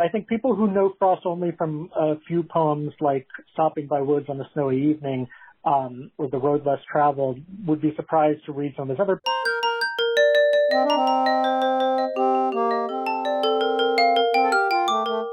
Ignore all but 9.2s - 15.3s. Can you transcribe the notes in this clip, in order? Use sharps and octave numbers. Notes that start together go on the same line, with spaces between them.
C5 A#5
A#4 G6
A#4 A#5
G6
A#4
D5
D5
D5
C4 D#5
D4
A#5
C4
A#5
D#5
C5
C5
C5
D#5
C4 G4
G4
A#3 G4
D#5
C4 A4
A5
D5
A4
A#4
A#4
F5
A#4
C4 G5
A4
G4 F6
F4 G5
A3 D6
A3 A#4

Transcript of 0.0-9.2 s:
I think people who know Frost only from a few poems like "Stopping by Woods on a Snowy Evening" um, or "The Road Less Traveled" would be surprised to read some of his other